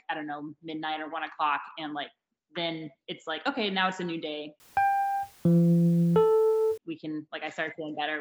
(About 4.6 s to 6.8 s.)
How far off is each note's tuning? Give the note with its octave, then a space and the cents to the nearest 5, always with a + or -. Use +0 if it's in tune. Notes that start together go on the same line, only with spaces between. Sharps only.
G5 +20
F3 -45
A4 +0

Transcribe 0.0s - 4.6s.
I don't know, midnight or one o'clock. And like then it's like, okay, now it's a new day.